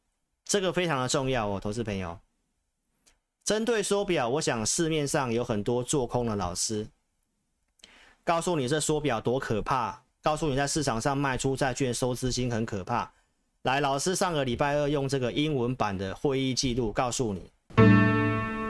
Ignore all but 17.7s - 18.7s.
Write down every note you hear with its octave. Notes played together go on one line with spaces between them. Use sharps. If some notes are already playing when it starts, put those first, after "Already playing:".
A2 G3 A3 D4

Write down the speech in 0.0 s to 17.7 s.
这个非常的重要哦，投资朋友。针对缩表，我想市面上有很多做空的老师，告诉你这缩表多可怕，告诉你在市场上卖出债券收资金很可怕。来，老师上个礼拜二用这个英文版的会议记录告诉你，